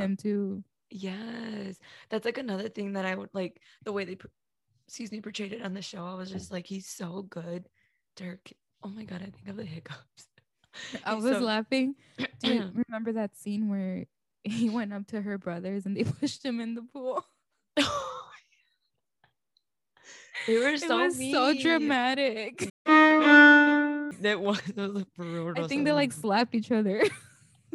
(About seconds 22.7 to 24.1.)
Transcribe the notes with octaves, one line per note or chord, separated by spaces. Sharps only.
D#4
D4